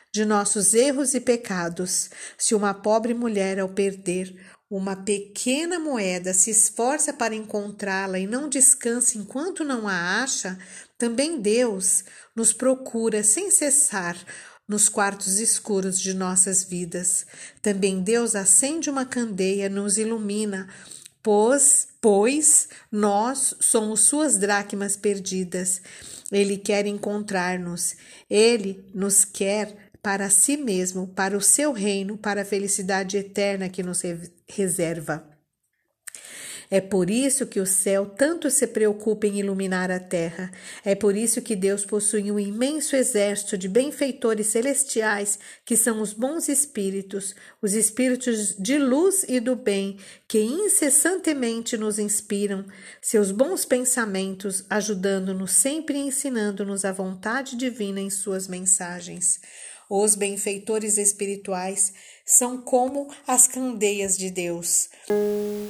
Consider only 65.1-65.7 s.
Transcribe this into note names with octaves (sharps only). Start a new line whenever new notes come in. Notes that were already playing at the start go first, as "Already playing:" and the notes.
Already playing: G#3 G#4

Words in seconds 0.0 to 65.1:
de nossos erros e pecados. Se uma pobre mulher, ao perder uma pequena moeda, se esforça para encontrá-la e não descansa enquanto não a acha, também Deus nos procura sem cessar nos quartos escuros de nossas vidas. Também Deus acende uma candeia, nos ilumina, pois, pois nós somos suas dracmas perdidas. Ele quer encontrar-nos, ele nos quer para si mesmo, para o seu reino, para a felicidade eterna que nos reserva. É por isso que o céu tanto se preocupa em iluminar a terra. É por isso que Deus possui um imenso exército de benfeitores celestiais, que são os bons espíritos, os espíritos de luz e do bem, que incessantemente nos inspiram seus bons pensamentos, ajudando-nos sempre e ensinando-nos a vontade divina em suas mensagens. Os benfeitores espirituais são como as candeias de Deus